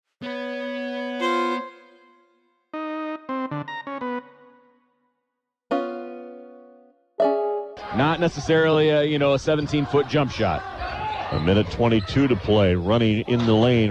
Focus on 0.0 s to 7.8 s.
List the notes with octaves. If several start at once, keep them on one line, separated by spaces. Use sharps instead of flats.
B3 B4 C#5
F4 C5
D#4
C4
D3
A#5
C#4
B3
B3 C#4 F4
C#4 G#4 D5 E5